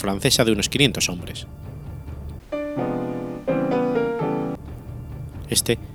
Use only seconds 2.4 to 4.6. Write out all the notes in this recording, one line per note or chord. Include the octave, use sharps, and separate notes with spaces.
D4 D5
C3 F3 G#3 B3
C#3 E3 G3 B3 C4 C5
B3 B4
A#3 A#4
C#3 E3 G3 B3 A4